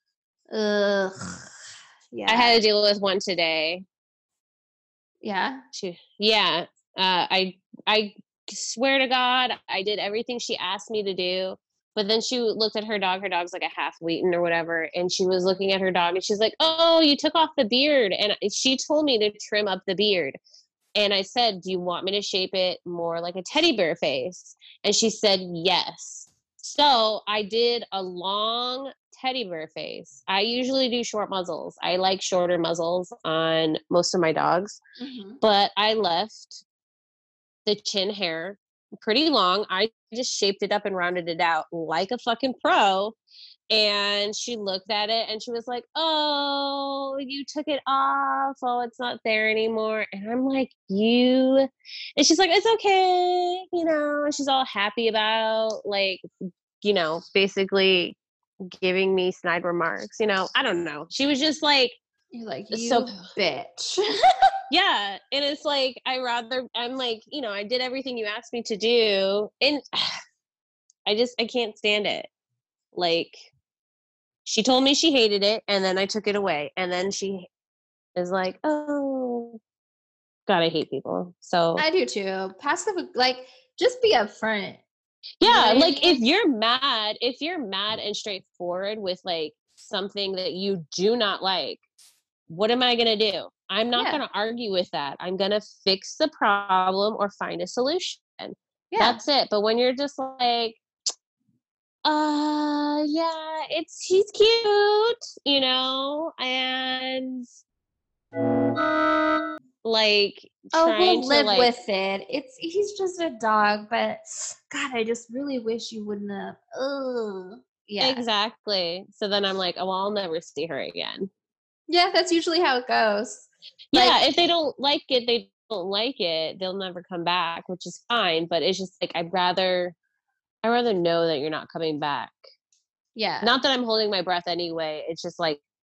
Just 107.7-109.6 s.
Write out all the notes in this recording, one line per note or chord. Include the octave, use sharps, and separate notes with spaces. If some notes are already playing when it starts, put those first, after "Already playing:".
A#2 C#4 B4 E5
D#4 E5 D#6 E6 F#6